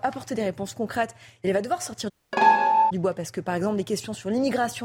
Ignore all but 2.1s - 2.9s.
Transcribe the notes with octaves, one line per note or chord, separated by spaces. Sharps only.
C#5 G#5 A5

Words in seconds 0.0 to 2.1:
apporter des réponses concrètes. Et elle va devoir sortir